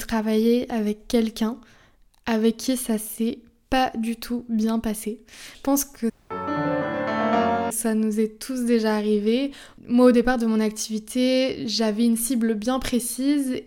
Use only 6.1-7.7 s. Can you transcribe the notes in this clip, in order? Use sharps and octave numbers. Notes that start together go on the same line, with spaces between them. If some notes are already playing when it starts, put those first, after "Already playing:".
F#2 A4
D4
D3
C4
A2 D4
C4
A3
A#3
F#2 A#3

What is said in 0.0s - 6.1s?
travailler avec quelqu'un avec qui ça s'est pas du tout bien passé. Je pense que